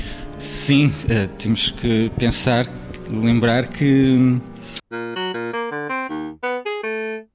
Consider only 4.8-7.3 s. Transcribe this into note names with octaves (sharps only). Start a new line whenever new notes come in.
A#2
F#3
A#2
A#3
D3
C4
D#2
B3
G#4
A3